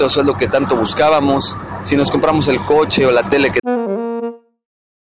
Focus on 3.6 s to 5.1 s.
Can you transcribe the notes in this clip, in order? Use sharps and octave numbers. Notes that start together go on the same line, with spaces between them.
B3
A#3
G3
A#3
A#3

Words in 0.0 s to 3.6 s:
de sueldo que tanto buscábamos, si nos compramos el coche o la tele que